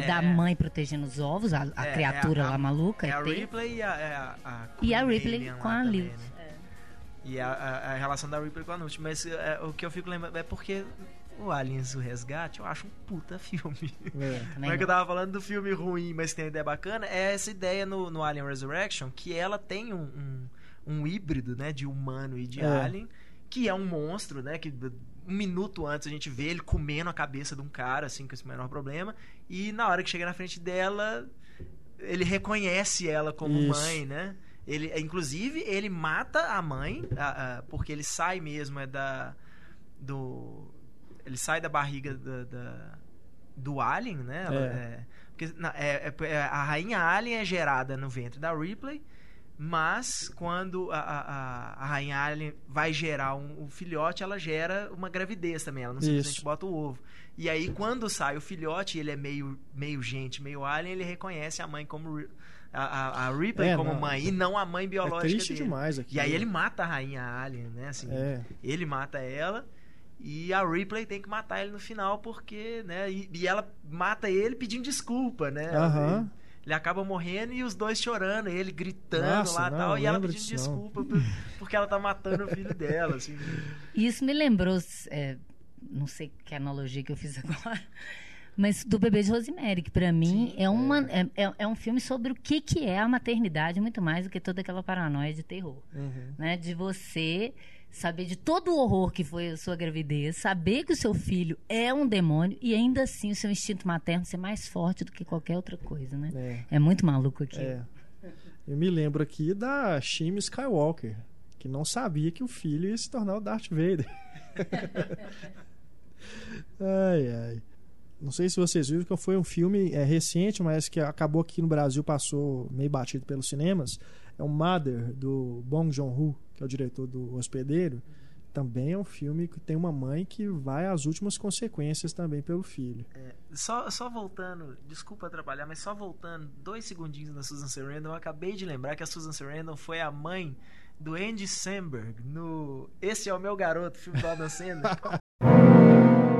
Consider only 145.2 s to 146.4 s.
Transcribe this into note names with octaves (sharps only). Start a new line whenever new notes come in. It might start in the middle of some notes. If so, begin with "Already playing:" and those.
C3 D#3 F3 A#3 B3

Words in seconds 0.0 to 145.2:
da mãe protegendo os ovos, a, a é, criatura é a, lá maluca. É a Ripley e a, é a, a E a Ripley com a Liv. Né? E a, a, a, relação da Ripley com a Nut. Mas é, o que eu fico lembrando é porque o Aliens o Resgate eu acho um puta filme. É, não é que eu tava falando do filme ruim, mas tem uma ideia bacana. É essa ideia no, no Alien Resurrection que ela tem um, um, um híbrido né, de humano e de é. alien que é um monstro, né? Que um minuto antes a gente vê ele comendo a cabeça de um cara, assim, com esse menor problema. E na hora que chega na frente dela, ele reconhece ela como Isso. mãe, né? Ele, inclusive, ele mata a mãe, a, a, porque ele sai mesmo é da. Do. Ele sai da barriga da, da do Alien, né? Ela, é. É, porque, na, é, é, a rainha Alien é gerada no ventre da Ripley. Mas quando a, a, a rainha Alien vai gerar um, um, filhote, ela gera uma gravidez também. Ela não simplesmente Isso. bota o ovo. E aí, quando sai o filhote, ele é meio, meio gente, meio alien, ele reconhece a mãe como. A, a, a Ripley é, como não. mãe e não a mãe biológica é triste dele. demais aqui. E aí ele mata a rainha Alien, né? Assim, é. Ele mata ela. E a Ripley tem que matar ele no final porque, né? E, e ela mata ele pedindo desculpa, né? Aham. Uhum ele acaba morrendo e os dois chorando, ele gritando Nossa, lá não, tal, e ela pedindo desculpa por, porque ela tá matando o filho dela. Assim. Isso me lembrou, é, não sei que analogia que eu fiz agora, mas do Bebê de Rosemary, que para mim Sim, é, uma, é. É, é. um filme sobre o que, que é a maternidade, muito mais do que toda aquela paranoia de terror. Uhum. Né? De você saber de todo o horror que foi a sua gravidez, saber que o seu filho é um demônio e ainda assim o seu instinto materno ser mais forte do que qualquer outra coisa, né? É, é muito maluco aqui. É. Eu me lembro aqui da Shim Skywalker, que não sabia que o filho ia se tornar o Darth Vader. ai, ai. Não sei se vocês viram que foi um filme é, recente, mas que acabou aqui no Brasil, passou meio batido pelos cinemas. É o Mother, do Bong Joon-ho, que é o diretor do Hospedeiro. Também é um filme que tem uma mãe que vai às últimas consequências também pelo filho. É, só, só voltando, desculpa atrapalhar, mas só voltando dois segundinhos na Susan Sarandon, eu acabei de lembrar que a Susan Sarandon foi a mãe do Andy Samberg no Esse é o Meu Garoto, filme do Adam Sandler.